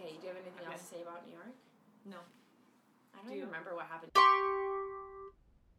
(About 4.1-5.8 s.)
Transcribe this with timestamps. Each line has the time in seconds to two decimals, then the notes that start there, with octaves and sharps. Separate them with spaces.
4.15 G4 C6 C#6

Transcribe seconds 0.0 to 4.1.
Okay. Do you have anything Okay. else to say about New York? No. I don't Do even you? remember what happened.